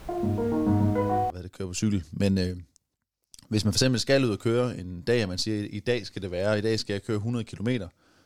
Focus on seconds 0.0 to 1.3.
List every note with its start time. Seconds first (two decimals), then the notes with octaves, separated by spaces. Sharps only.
0.09 F4
0.23 G#2
0.38 A#3
0.52 D#3
0.66 G#2
0.80 G#2
0.95 B4
1.09 F#4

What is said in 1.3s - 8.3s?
hvad det kører på cykel. Men øh, hvis man for eksempel skal ud og køre en dag, og man siger, i dag skal det være, i dag skal jeg køre 100 km,